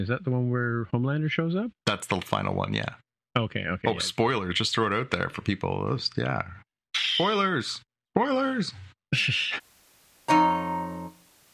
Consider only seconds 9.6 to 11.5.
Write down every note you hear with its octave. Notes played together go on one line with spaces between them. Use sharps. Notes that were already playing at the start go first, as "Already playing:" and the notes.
F2 D#4 C#5 A#5